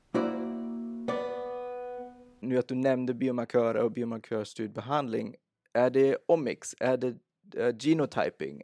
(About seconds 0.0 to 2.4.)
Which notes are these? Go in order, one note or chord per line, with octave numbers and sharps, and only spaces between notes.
A#3 E4 F#4 C5 D5
B3 D5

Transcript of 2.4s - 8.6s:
Nu att du nämnde biomarkörer och biomarkörstyrd behandling. Är det omics? Är det uh, genotyping?